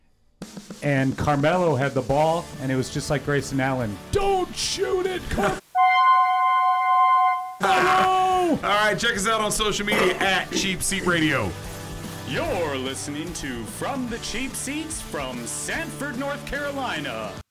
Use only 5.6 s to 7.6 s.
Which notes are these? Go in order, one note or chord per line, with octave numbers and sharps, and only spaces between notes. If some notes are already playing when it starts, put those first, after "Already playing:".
F#5 C6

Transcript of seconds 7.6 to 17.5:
All right, check us out on social media at Cheap Seat Radio. You're listening to From the Cheap Seats from Sanford, North Carolina.